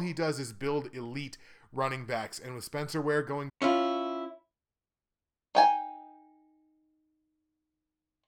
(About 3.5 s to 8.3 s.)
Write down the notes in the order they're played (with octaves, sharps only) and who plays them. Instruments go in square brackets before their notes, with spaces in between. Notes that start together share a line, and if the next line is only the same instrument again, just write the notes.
[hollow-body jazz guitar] C#4 E4 F4
[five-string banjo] D#4 G5 G#5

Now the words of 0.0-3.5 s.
he does is build elite running backs. And with Spencer Ware going